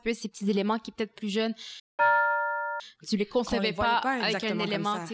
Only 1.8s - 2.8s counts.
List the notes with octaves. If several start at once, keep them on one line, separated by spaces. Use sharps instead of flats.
D5 A#5 F6 A6